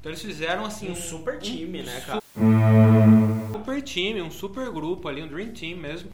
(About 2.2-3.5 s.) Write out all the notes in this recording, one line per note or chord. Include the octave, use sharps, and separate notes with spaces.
A2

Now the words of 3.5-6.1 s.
Super time, um super grupo ali, um dream team mesmo.